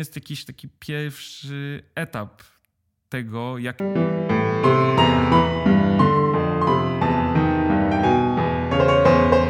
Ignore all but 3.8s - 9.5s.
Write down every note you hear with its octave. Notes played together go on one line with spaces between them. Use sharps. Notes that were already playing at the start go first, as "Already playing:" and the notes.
Already playing: G3
E3
A2
C3 C6
E2 A#5
E3 B5
G2
D3 C6
F2
C6
C3 B5
E2 A5
D#3
G2
G5
B2 G#5
E2
C#3 C#5
C5
C#5
E2 C5
C5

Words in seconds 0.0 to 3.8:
jest jakiś taki pierwszy etap tego, jak